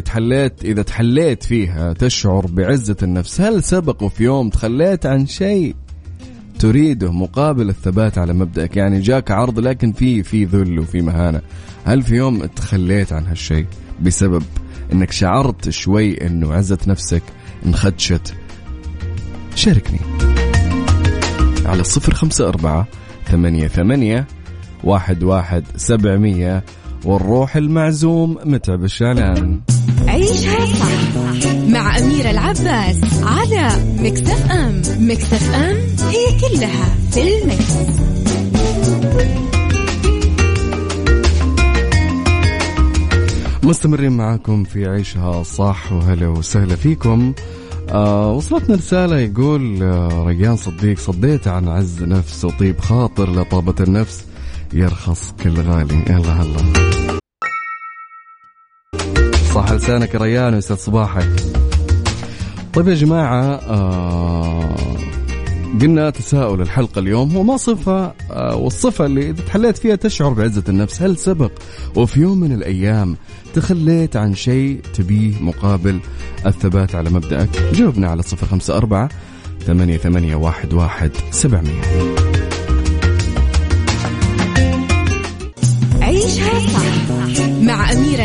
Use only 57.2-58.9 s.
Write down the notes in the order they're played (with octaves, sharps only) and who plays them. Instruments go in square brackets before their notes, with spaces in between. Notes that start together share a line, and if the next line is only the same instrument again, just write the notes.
[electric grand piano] E6 A#6 C#7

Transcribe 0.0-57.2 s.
تحليت إذا تحليت فيها تشعر بعزة النفس؟ هل سبق في يوم تخليت عن شيء؟ تريده مقابل الثبات على مبدأك. يعني جاك عرض لكن في في ذل وفي مهانة. هل في يوم تخليت عن هالشيء بسبب إنك شعرت شوي إنه عزة نفسك انخدشت؟ شاركني. على الصفر خمسة أربعة ثمانية ثمانية واحد واحد سبعمية والروح المعزوم متعب الشعلان عيشها صح. مع أميرة العباس على مكتف أم. مكتف أم هي كلها في المكس. مستمرين معاكم في عيشها صح. وهلا وسهلا فيكم. آه وصلتنا رسالة يقول آه ريان صديق صديت عن عز نفس وطيب خاطر لطابة النفس يرخص كل غالي يلا هلا.